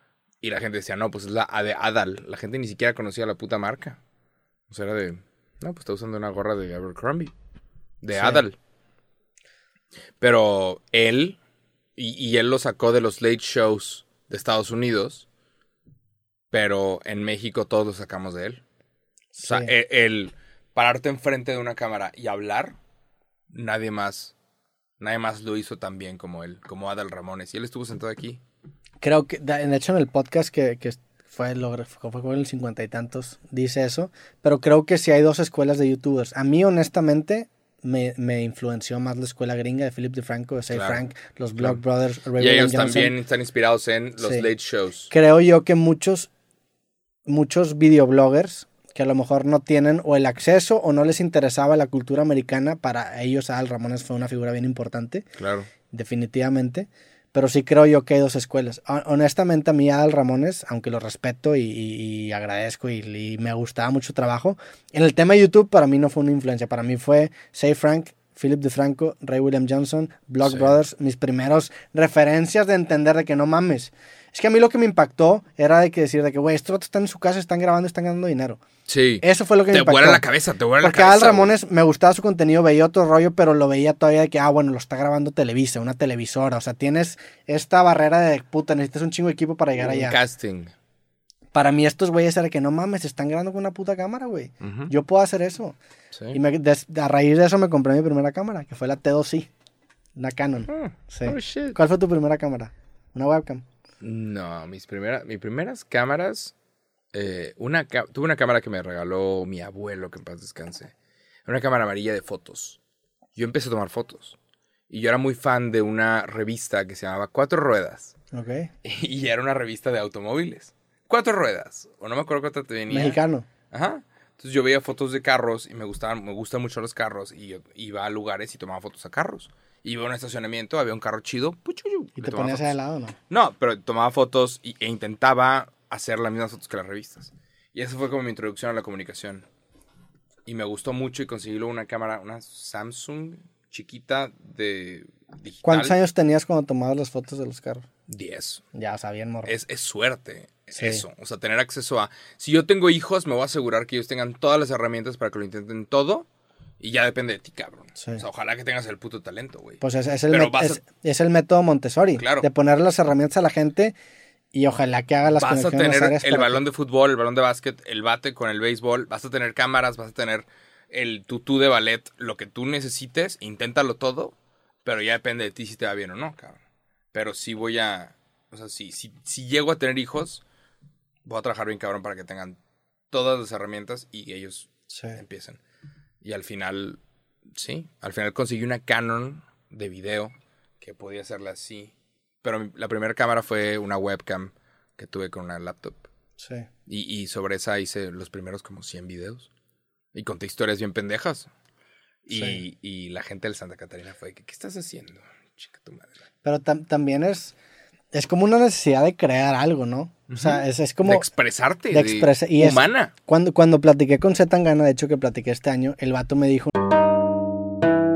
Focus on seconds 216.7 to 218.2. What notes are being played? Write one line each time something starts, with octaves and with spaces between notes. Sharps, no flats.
G2
D#4
E3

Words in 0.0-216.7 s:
Y la gente decía, no, pues es la A de Adal. La gente ni siquiera conocía la puta marca. O sea, era de, no, pues está usando una gorra de Abercrombie. De Sí. Adal. Pero él, y, y él lo sacó de los late shows de Estados Unidos. Pero en México todos lo sacamos de él. O sea, Sí. e- pararte enfrente de una cámara y hablar, nadie más, nadie más lo hizo tan bien como él, como Adal Ramones. Y él estuvo sentado aquí. Creo que, de hecho, en el podcast que, que fue, lo, fue el cincuenta y tantos, dice eso. Pero creo que sí hay dos escuelas de youtubers. A mí, honestamente, me, me influenció más la escuela gringa de Philip DeFranco, de Say Claro, Frank, los claro. Blog Brothers, Ray y ellos Johnson. también están inspirados en los Sí. late shows. Creo yo que muchos, muchos videobloggers que a lo mejor no tienen o el acceso o no les interesaba la cultura americana, para ellos Al Ramones fue una figura bien importante. Claro. definitivamente. pero sí creo yo que hay dos escuelas. Hon- Honestamente, a mí Adal Ramones, aunque lo respeto y, y- y agradezco y, y me gustaba mucho su trabajo, en el tema de YouTube para mí no fue una influencia. Para mí fue Say Frank, Philip DeFranco, Ray William Johnson, Block Sí. Brothers, mis primeros referencias de entender de que no mames. Es que a mí lo que me impactó era de que decir de que, güey, estos están en su casa, están grabando, están ganando dinero. Sí. Eso fue lo que me Te impactó. vuela la cabeza, te vuela la Porque cabeza. Al güey. Ramones me gustaba su contenido, veía otro rollo, pero lo veía todavía de que, ah, bueno, lo está grabando Televisa, una televisora. O sea, tienes esta barrera de puta, necesitas un chingo de equipo para llegar Un allá. casting. Para mí, estos güeyes era que no mames, están grabando con una puta cámara, güey. Yo puedo hacer eso. Sí. Y me- des- a raíz de eso me compré mi primera cámara, que fue la T2i, una Canon. Ah, Sí. oh, shit. ¿Cuál fue tu primera cámara? Una webcam. No, mis primeras, mis primeras cámaras, eh, una tuve una cámara que me regaló mi abuelo, que en paz descanse. Una cámara amarilla de fotos. Yo empecé a tomar fotos. Y yo era muy fan de una revista que se llamaba Cuatro Ruedas. Ok. Y era una revista de automóviles. Cuatro ruedas. O no me acuerdo cuánto te venía. Mexicano. Ajá. Entonces yo veía fotos de carros y me gustaban, me gustan mucho los carros. Y yo iba a lugares y tomaba fotos a carros. Iba a un estacionamiento, había un carro chido. puchuyu, ¿Y te ponías al lado, no? No, pero tomaba fotos y- e intentaba hacer las mismas fotos que las revistas. Y esa fue como mi introducción a la comunicación. Y me gustó mucho y conseguí luego una cámara, una Samsung chiquita de digital. ¿Cuántos años tenías cuando tomabas las fotos de los carros? 10. Ya, o sea, bien morro. Es, es suerte Sí. eso. O sea, tener acceso a... Si yo tengo hijos, me voy a asegurar que ellos tengan todas las herramientas para que lo intenten todo. Y ya depende de ti, cabrón. Sí. O sea, ojalá que tengas el puto talento, güey. Pues es, es el, Pero a- es, el método Montessori. Claro. De poner las herramientas a la gente y ojalá que haga las vas a tener el balón de fútbol, el balón de básquet, el bate con el béisbol, vas a tener cámaras, vas a tener el tutú de ballet, lo que tú necesites, inténtalo todo, pero ya depende de ti si te va bien o no, cabrón. Pero sí voy a, o sea, si, si, si llego a tener hijos, voy a trabajar bien cabrón para que tengan todas las herramientas y ellos Sí. empiecen. Y al final, sí, al final conseguí una Canon de video que podía hacerla así. Pero la primera cámara fue una webcam que tuve con una laptop. Sí. Y, y sobre esa hice los primeros como 100 videos. Y conté historias bien pendejas. Y, Sí. y la gente del Santa Catarina fue, ¿qué, qué estás haciendo? Chica tu madre. Pero tam- también es, es como una necesidad de crear algo, ¿no? O sea, es, es como... de expresarte, de de, expresa- y es- humana. Cuando, cuando platiqué con Zetangana, de hecho que platiqué este año, el vato me dijo